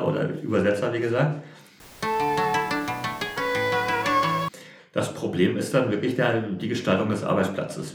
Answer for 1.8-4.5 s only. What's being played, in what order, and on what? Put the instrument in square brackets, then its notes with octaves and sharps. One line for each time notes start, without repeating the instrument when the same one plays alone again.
[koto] A3 [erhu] A4
[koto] D3
F#3
E4
D4
B2
A3
G#4
[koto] C#4 [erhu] B4
[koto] A2
F#3
E4
[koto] D4 [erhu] C#5
[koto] E3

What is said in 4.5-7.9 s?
Das Problem ist dann wirklich der, die Gestaltung des Arbeitsplatzes.